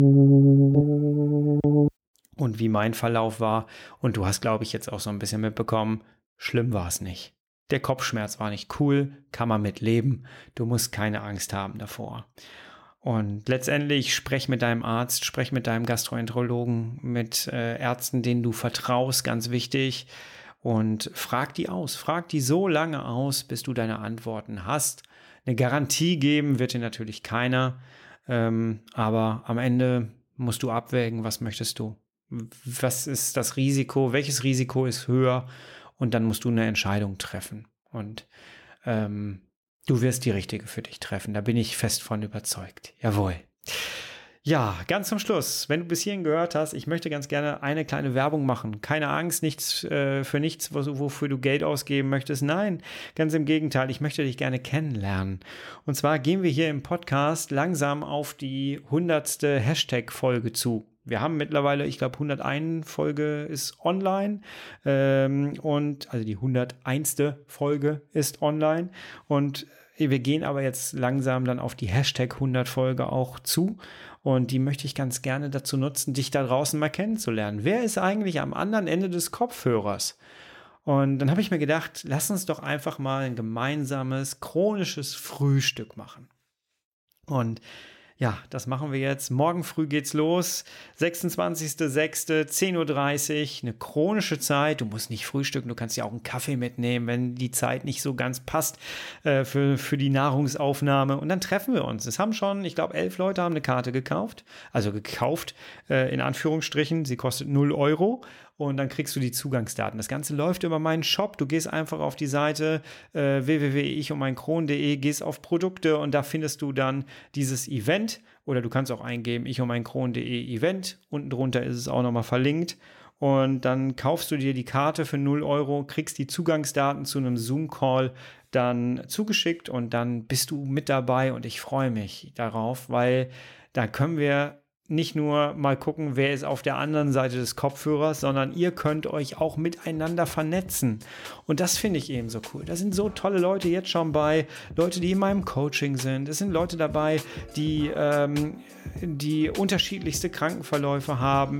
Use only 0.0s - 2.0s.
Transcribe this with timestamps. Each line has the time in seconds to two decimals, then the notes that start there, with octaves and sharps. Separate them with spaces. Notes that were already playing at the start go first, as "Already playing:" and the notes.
Already playing: C#3
0.74 D3
1.64 D3